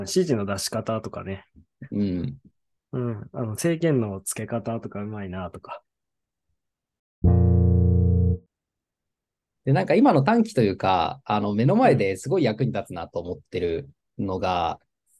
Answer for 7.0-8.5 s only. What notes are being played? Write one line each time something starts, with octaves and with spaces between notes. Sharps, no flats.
F2 A#2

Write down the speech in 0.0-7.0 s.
指示の出し方とかね。うん。うん。あの、制限の付け方とかうまいなとか。